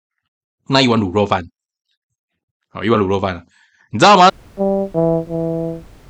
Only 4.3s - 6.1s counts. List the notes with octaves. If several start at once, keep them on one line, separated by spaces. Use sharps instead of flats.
G3
E3
E3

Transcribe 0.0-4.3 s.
那一碗卤肉饭，好一碗卤肉饭，你知道吗？